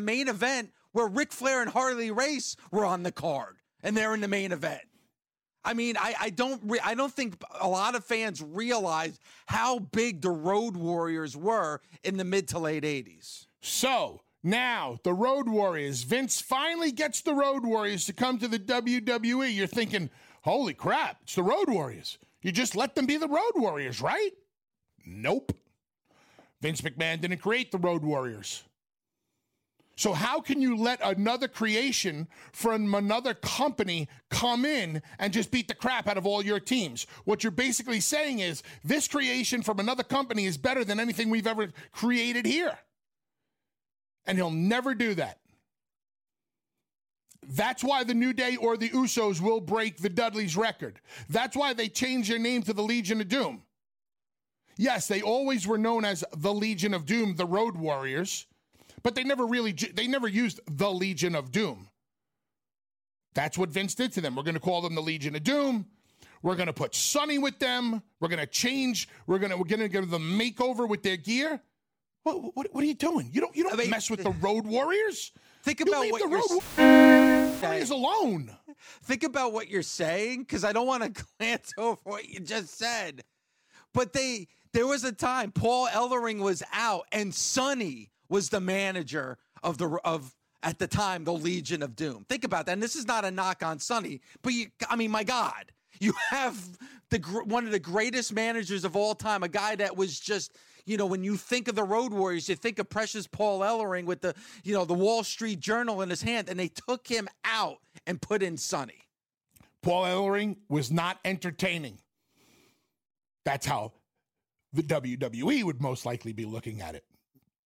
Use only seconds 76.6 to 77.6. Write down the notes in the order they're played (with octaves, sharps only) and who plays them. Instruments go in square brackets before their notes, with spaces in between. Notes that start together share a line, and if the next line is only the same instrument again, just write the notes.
[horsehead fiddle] C4 D#4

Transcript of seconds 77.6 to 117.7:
Warriors alone. Think about what you're saying because I don't want to glance over what you just said. But they there was a time Paul Ellering was out and Sunny was the manager of the of at the time the Legion of Doom. Think about that. And this is not a knock on Sunny, but you, I mean, my God, you have the one of the greatest managers of all time, a guy that was just you know, when you think of the Road Warriors, you think of precious Paul Ellering with the, you know, the Wall Street Journal in his hand, and they took him out and put in Sunny. Paul Ellering was not entertaining. That's how the WWE would most likely be looking at it.